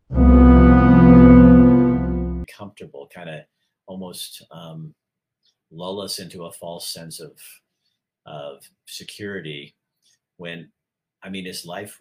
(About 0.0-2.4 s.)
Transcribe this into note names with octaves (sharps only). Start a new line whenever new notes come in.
C2 F3 B3